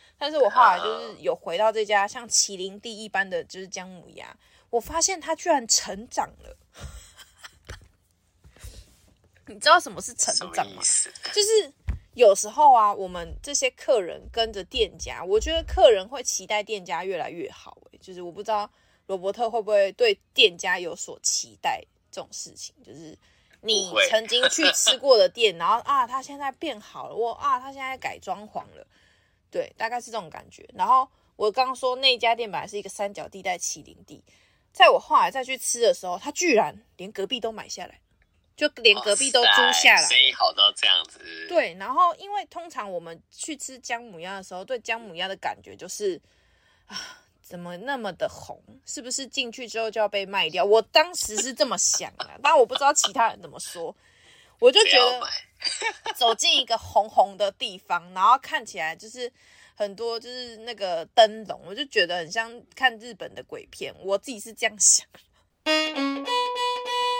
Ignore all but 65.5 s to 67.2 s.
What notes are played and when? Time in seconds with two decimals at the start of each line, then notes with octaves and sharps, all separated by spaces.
65.66 D#4
65.96 C#4
66.26 B4
66.56 B4
66.86 B4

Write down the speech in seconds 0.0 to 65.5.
但是我后来就是有回到这家像麒麟地一般的就是姜母鸭，我发现它居然成长了。你知道什么是成长吗？就是有时候啊，我们这些客人跟着店家，我觉得客人会期待店家越来越好。欸，就是我不知道罗伯特会不会对店家有所期待这种事情，就是。你曾经去吃过的店，然后啊，他现在变好了，我啊，他现在改装潢了，对，大概是这种感觉。然后我刚刚说那家店本来是一个三角地带麒麟地，在我后来再去吃的时候，他居然连隔壁都买下来，就连隔壁都租下来，生意好到这样子。对，然后因为通常我们去吃姜母鸭的时候，对姜母鸭的感觉就是啊。怎么那么的红？是不是进去之后就要被卖掉？我当时是这么想的，但我不知道其他人怎么说。我就觉得走进一个红红的地方，然后看起来就是很多就是那个灯笼，我就觉得很像看日本的鬼片。我自己是这样想，